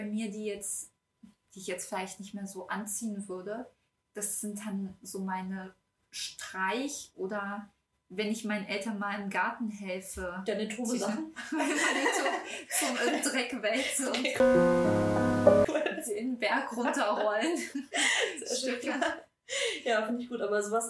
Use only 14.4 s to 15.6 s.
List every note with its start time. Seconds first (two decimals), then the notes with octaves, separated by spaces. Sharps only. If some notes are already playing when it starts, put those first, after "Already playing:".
Already playing: B3 C5
14.55 F3
14.84 G#2
15.16 B3
15.46 G#3 D5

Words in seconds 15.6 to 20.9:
cool. den Berg runterrollen. Sehr schön. Stücke. Ja, finde ich gut. Aber sowas,